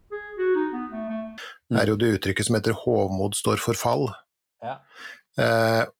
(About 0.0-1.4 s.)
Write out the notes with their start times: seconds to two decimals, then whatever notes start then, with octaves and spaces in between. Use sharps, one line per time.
0.12 G#4
0.38 F#4
0.55 D#4
0.73 B3
0.92 A3
1.09 A3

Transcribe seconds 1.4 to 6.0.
mm. er jo det uttrykket som heter 'hovmod står for fall'. Ja. Eh,